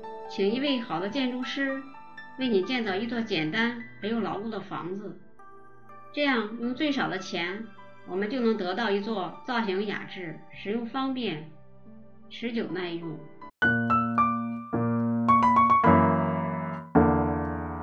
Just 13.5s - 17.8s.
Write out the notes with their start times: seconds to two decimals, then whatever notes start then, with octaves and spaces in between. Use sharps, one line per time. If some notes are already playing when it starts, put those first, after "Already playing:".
13.62 A#2 A#3 F#6
13.90 E6
14.18 D6
14.73 A#2 A#3
15.29 C#6
15.43 B5
15.56 C#6
15.70 C#6
15.83 F#2 E3 A#3 B5
16.95 E2 D3 A#3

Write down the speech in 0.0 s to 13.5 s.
请一位好的建筑师为你建造一座简单而又牢固的房子，这样用最少的钱。我们就能得到一座造型雅致、使用方便、持久耐用、